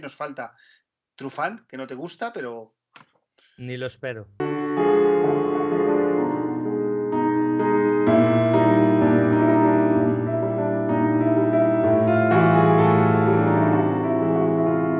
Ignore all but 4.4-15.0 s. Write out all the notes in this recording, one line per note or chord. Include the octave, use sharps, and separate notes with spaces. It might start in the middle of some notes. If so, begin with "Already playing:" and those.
Already playing: D3 F#4
F3 G#3 G#4
D3 F#4
F#4
F3 G#3
D4
B2 D#4
G#3
B2 D#4
G#3 D#4
A#2 E4
G3 D#4
A#2 D4
D#4
E4
G3 D#4
D4
A#2
E4
G3
D4
A#2 D#4
E4
G3
E4
A2 E4
F4
E3 G3 F#4
G#4
A2 A4
F#4
E3 G3 G4
D4
D#4
E4
F4
C3 F#4
E4
E3 G#3
F#4
E4
C3 F4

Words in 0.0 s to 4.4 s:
Nos falta Trufant, que no te gusta, pero ni lo espero.